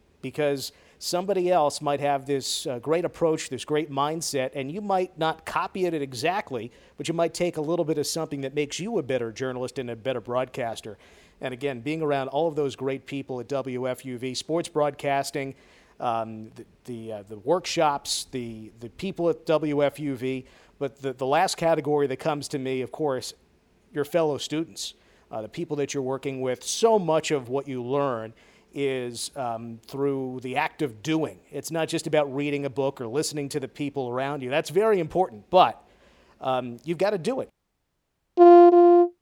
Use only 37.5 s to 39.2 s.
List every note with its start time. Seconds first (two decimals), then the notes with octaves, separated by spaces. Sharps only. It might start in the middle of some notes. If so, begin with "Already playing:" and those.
38.38 F4
38.72 F4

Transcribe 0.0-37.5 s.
because somebody else might have this uh, great approach, this great mindset, and you might not copy it exactly, but you might take a little bit of something that makes you a better journalist and a better broadcaster. And again, being around all of those great people at WFUV, sports broadcasting, um, the the, uh, the, workshops, the the people at WFUV, but the, the last category that comes to me, of course, your fellow students uh, the people that you're working with. So much of what you learn is um, through the act of doing. It's not just about reading a book or listening to the people around you. That's very important, but um, you've got to do it.